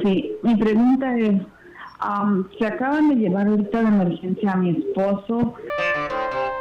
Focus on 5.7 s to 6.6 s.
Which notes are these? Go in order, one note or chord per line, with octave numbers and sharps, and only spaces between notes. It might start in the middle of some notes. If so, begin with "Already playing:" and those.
Already playing: D5
F3
D3
A2 C5
C3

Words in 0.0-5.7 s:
Sí, mi pregunta es, se acaban de llevar ahorita de emergencia a mi esposo